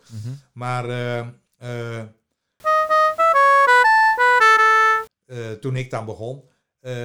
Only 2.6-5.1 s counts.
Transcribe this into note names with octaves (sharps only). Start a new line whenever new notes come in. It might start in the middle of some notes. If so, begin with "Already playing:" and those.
D#5
D#5
E5
C#5
B4
A5
B4
A4
A4